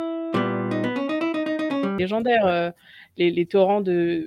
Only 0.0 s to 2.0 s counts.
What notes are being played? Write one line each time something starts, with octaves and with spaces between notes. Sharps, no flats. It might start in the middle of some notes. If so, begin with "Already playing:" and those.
Already playing: E4
A#2 G3 B3
D#4
B3
C#4
D#4
E4
D#4
D#4
D#4
C#4
G3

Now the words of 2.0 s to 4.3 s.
légendaire, euh, les, les torrents de...